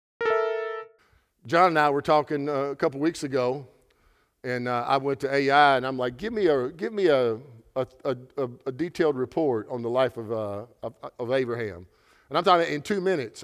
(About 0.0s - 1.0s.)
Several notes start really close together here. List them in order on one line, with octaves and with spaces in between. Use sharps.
A#4 A4 E5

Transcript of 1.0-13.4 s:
John and I were talking uh, a couple weeks ago, and uh, I went to AI, and I'm like, give me a give me a a, a, a detailed report on the life of, uh, of, of Abraham, and I'm talking in two minutes.